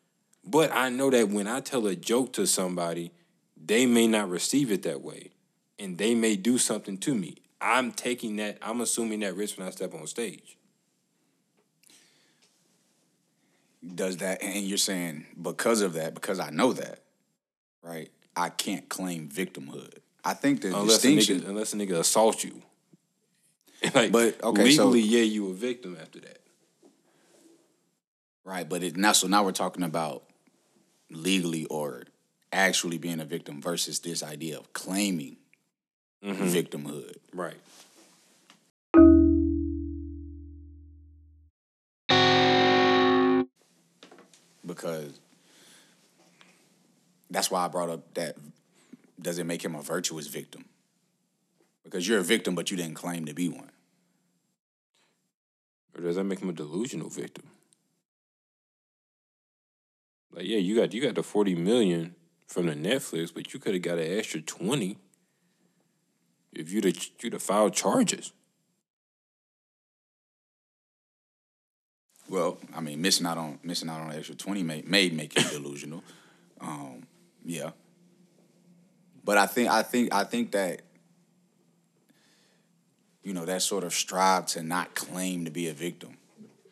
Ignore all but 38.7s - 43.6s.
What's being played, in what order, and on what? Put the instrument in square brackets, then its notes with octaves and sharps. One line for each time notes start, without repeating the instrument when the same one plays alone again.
[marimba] D#2 E4
[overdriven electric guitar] C4 F#4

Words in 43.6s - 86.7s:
Because that's why I brought up that does it make him a virtuous victim? Because you're a victim, but you didn't claim to be one. Or does that make him a delusional victim? Like, yeah, you got you got the forty million from the Netflix, but you could have got an extra twenty if you'd have, you'd have filed charges. Well, I mean, missing out on missing out on an extra twenty may may make you delusional. Um, yeah, but I think I think I think that you know that sort of strive to not claim to be a victim,